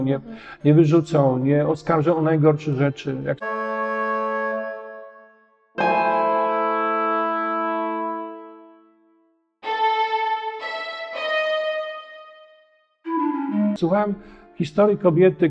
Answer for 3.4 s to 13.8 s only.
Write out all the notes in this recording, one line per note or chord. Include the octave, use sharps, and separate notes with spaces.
A3 C#5
A3 E4 C5 G#5
A4
E5
D#5
E4
D4
C#4
G#3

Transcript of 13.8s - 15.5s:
słuchałem historii kobiety,